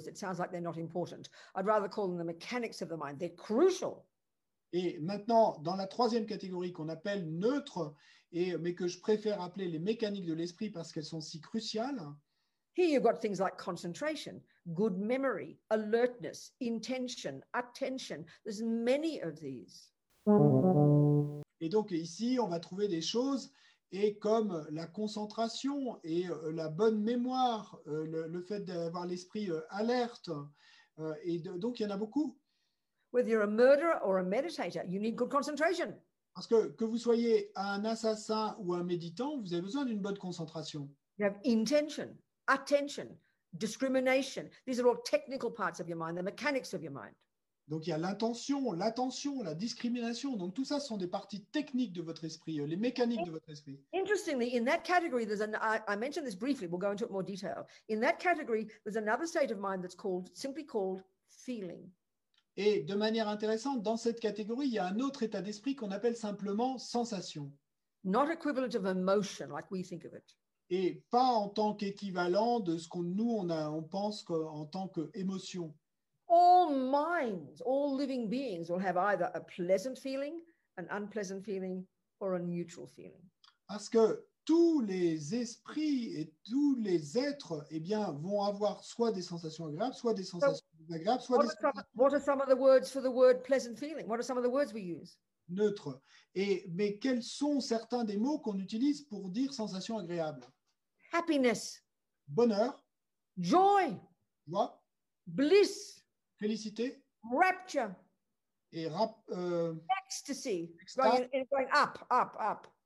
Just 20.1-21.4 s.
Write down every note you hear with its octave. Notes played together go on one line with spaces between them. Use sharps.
G#3
D3
C3
F#3
D3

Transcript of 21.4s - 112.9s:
Et donc ici, on va trouver des choses et comme la concentration et euh, la bonne mémoire, euh, le, le fait d'avoir l'esprit euh, alerte, et de- donc il y en a beaucoup. Whether you're a murderer or a meditator, you need good concentration. Parce que que vous soyez un assassin ou un méditant, vous avez besoin d'une bonne concentration. You have intention, attention, discrimination. These are all technical parts of your mind, the mechanics of your mind. Donc il y a l'intention, l'attention, la discrimination. Donc tout ça sont des parties techniques de votre esprit, euh, les mécaniques de votre esprit. Interestingly, in that category, there's an, I, I mentioned this briefly, we'll go into it more detail. In that category, there's another state of mind that's called, simply called feeling. Et de manière intéressante, dans cette catégorie, il y a un autre état d'esprit qu'on appelle simplement sensation. Not equivalent of emotion like we think of it. et pas en tant qu'équivalent de ce qu'on nous on, a, on pense en tant qu'émotion. All minds, all living beings will have either a pleasant feeling, an unpleasant feeling, or a neutral feeling. Parce que tous les esprits et tous les êtres eh bien, vont avoir soit des sensations agréables, soit des sensations désagréables, soit What des are, some, sensations what are some of the words for the word pleasant feeling? What are some of the words we use? neutres. Et, mais quels sont certains des mots qu'on utilise pour dire sensations agréables Happiness, Bonheur, joy, joie, bliss, félicité rapture, et rap, euh, ecstasy, going, going up, up, up.